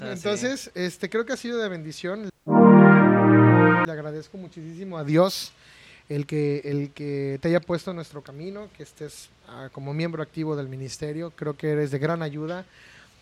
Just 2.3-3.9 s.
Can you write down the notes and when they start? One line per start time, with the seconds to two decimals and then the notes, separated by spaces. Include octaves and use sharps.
2.46 D#3 G3 A#3 F4 A#4
2.97 A#2 G3 D#4
3.47 F3 D#4 A#4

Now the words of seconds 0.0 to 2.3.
Entonces, este, creo que ha sido de bendición.